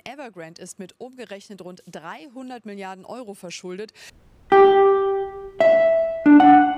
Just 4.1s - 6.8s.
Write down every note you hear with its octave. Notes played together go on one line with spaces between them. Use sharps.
G4
E5
D4
F#5